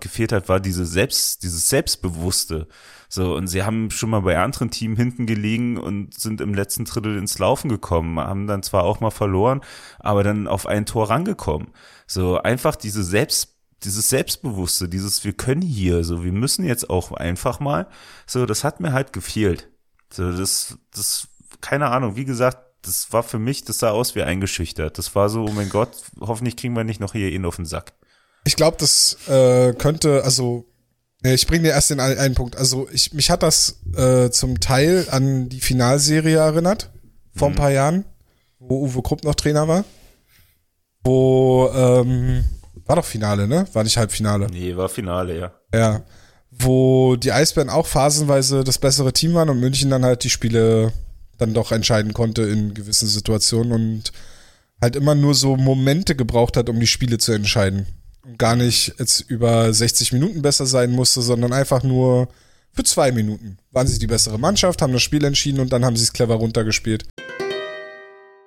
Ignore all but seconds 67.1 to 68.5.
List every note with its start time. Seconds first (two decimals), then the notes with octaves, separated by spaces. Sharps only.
67.18 C5
67.29 B4
67.40 G4
67.50 D#5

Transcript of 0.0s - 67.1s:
gefehlt hat, war diese Selbst, dieses Selbstbewusste. So, und sie haben schon mal bei anderen Teams hinten gelegen und sind im letzten Drittel ins Laufen gekommen, haben dann zwar auch mal verloren, aber dann auf ein Tor rangekommen. So, einfach diese Selbst, dieses Selbstbewusste, dieses wir können hier, so, wir müssen jetzt auch einfach mal, so, das hat mir halt gefehlt. So, das, das, keine Ahnung, wie gesagt, das war für mich, das sah aus wie eingeschüchtert. Das war so, oh mein Gott, hoffentlich kriegen wir nicht noch hier ihn auf den Sack. Ich glaube, das äh, könnte, also ich bringe dir erst den einen Punkt. Also ich, mich hat das äh, zum Teil an die Finalserie erinnert, vor mhm. ein paar Jahren, wo Uwe Krupp noch Trainer war. wo, ähm, war doch Finale, ne? War nicht Halbfinale. Nee, war Finale, ja. Ja. Wo die Eisbären auch phasenweise das bessere Team waren und München dann halt die Spiele dann doch entscheiden konnte in gewissen Situationen und halt immer nur so Momente gebraucht hat, um die Spiele zu entscheiden. Gar nicht jetzt über 60 Minuten besser sein musste, sondern einfach nur für zwei Minuten waren sie die bessere Mannschaft, haben das Spiel entschieden und dann haben sie es clever runtergespielt.